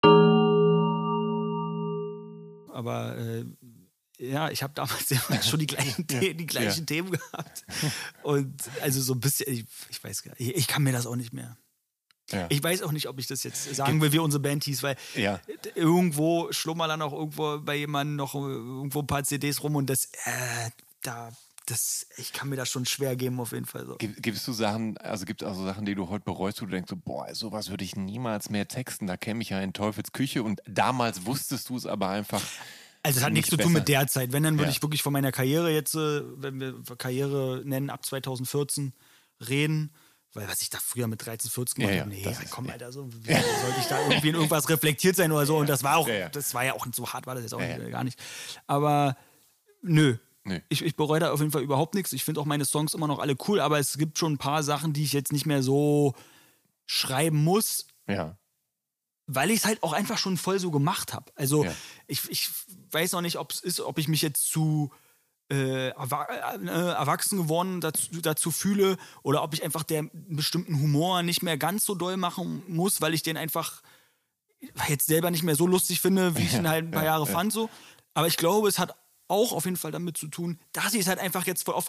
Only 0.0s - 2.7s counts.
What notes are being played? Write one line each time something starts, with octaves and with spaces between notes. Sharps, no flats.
E3 A3 G#4 A#5 D6 F7